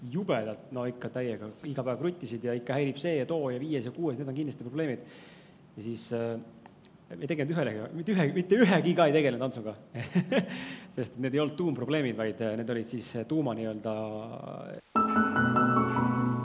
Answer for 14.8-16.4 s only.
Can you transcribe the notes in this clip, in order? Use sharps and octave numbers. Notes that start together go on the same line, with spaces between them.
A3 E6
A3 F#6
B2 F#6
B2 E6
A3 C#6
B2 B5
B2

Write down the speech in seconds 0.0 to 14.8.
jubedalt, no ikka täiega iga päev kruttisid ja ikka häirib see ja too ja viies ja kuues, need on kindlasti probleemid ja siis äh, ei tegelenud ühelegi, mitte ühe, mitte ühegi ka ei tegelenud Antsuga sest need ei olnud tuumprobleemid, vaid äh, need olid siis äh, tuuma nii-öelda